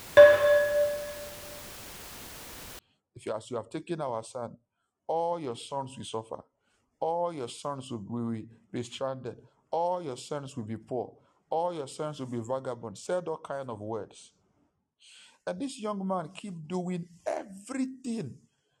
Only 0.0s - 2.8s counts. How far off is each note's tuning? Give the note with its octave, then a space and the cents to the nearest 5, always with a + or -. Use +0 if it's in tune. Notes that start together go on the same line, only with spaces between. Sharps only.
D5 +0